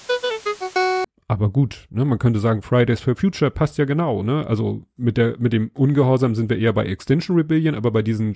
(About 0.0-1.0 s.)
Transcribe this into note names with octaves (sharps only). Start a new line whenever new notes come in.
B4
B4
A4
G#4
F#4
F#4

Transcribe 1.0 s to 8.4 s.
Aber gut, ne, man könnte sagen, Fridays for Future passt ja genau, ne? Also mit der, mit dem Ungehorsam sind wir eher bei Extinction Rebellion, aber bei diesen